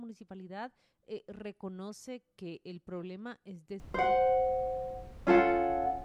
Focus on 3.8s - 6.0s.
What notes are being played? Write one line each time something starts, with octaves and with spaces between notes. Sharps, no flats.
C5 F#5
C#4 F4 A4 F#5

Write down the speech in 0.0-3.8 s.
municipalidad eh, reconoce que el problema es de